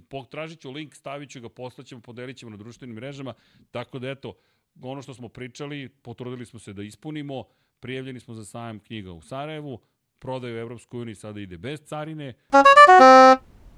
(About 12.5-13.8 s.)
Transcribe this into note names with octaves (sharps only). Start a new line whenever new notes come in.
C#4
C#5
D5
F#4
C4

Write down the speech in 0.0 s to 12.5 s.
Potražit ću link, stavit ću ga, poslaćemo, podelit ćemo na društvenim mrežama, tako da eto, ono što smo pričali, potrudili smo se da ispunimo, prijavljeni smo za sajam knjiga u Sarajevu, prodaju u Evropskoj uniji sada ide bez carine,